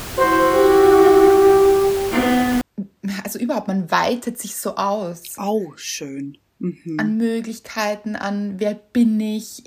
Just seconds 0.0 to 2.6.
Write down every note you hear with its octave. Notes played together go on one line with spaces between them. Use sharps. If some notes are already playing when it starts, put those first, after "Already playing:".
E4 F#4 C5
G4
B3